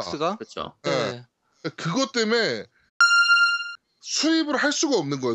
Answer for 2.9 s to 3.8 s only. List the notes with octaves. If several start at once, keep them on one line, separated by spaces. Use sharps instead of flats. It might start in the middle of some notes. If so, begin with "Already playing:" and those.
F6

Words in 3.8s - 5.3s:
수입을 할 수가 없는 거예요.